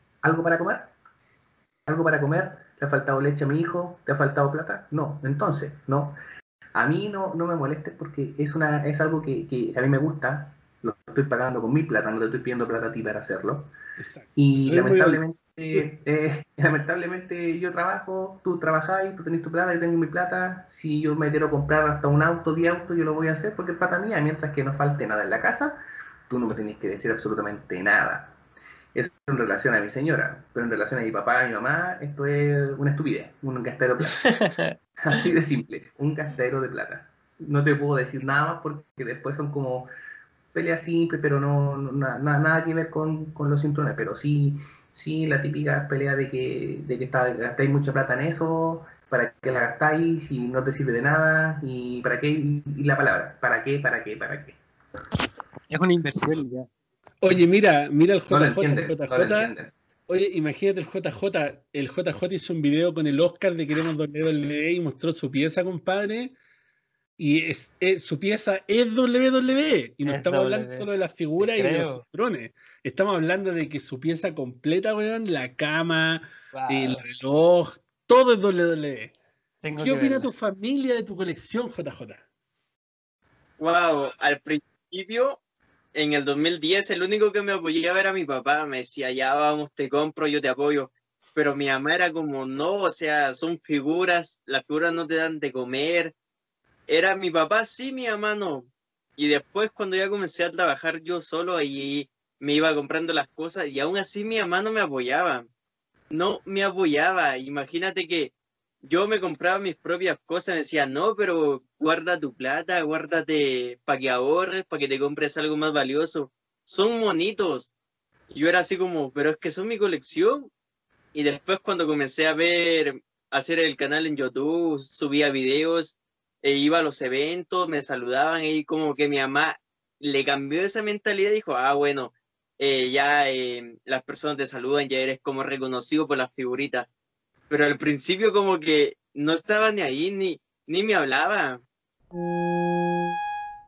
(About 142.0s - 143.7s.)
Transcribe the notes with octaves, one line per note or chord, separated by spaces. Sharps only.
F3 G#5